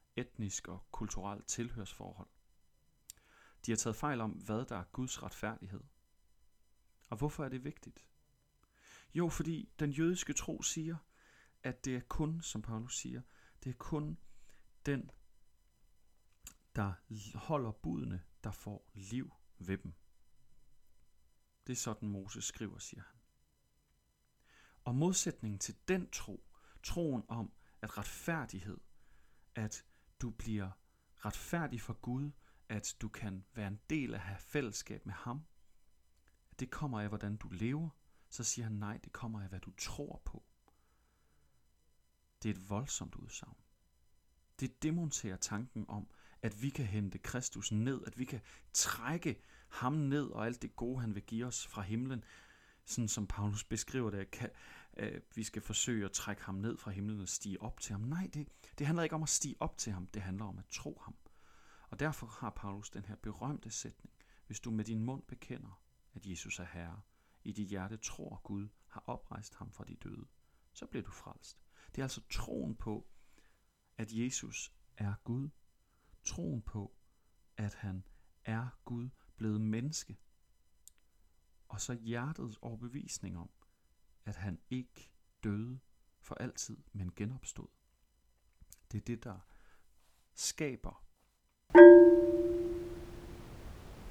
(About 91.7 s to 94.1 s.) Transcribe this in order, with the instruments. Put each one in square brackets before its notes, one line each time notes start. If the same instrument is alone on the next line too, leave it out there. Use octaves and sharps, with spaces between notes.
[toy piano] E4 F4 D5